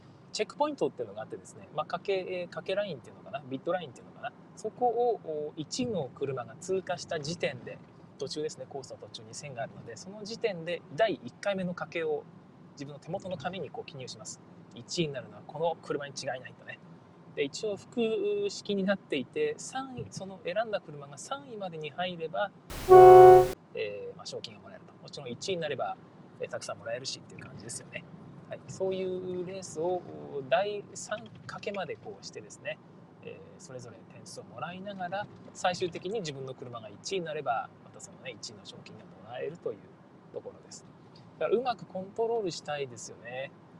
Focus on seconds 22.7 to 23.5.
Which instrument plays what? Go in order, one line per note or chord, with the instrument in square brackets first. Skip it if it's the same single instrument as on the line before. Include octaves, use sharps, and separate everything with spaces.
[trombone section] C3 F#4